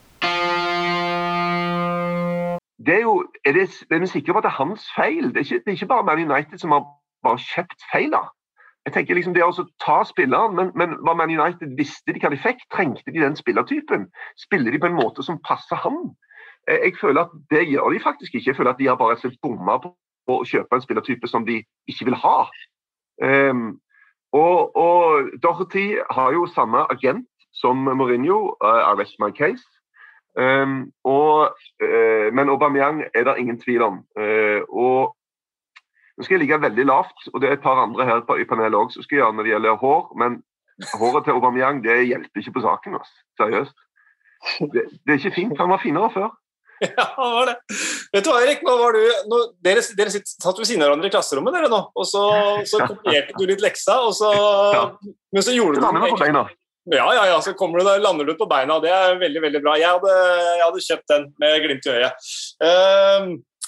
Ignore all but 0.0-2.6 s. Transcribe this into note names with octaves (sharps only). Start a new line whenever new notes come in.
F3 F4